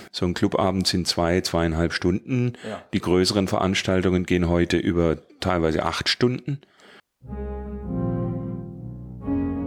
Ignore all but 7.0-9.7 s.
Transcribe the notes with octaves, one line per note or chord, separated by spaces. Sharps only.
C2 G#3
G#1 A#2 F3 G3 C4
B1
F1 G2 G#3 A#3 C#4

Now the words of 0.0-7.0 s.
So ein Clubabend sind zwei, zweieinhalb Stunden. Ja. Die größeren Veranstaltungen gehen heute über teilweise acht Stunden.